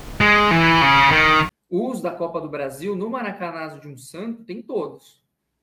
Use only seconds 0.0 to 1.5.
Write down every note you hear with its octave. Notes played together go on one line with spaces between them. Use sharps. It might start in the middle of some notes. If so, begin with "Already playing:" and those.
G#3
E3
C#3
D#3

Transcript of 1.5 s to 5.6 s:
Os da Copa do Brasil, no Maracanã de um Santo, tem todos.